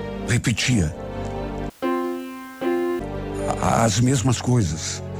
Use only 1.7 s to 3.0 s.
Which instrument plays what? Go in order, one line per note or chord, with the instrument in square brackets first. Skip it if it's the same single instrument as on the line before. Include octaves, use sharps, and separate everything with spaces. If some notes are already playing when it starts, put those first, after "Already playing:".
[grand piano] C4 [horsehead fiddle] F4
[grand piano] C4 [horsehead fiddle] F4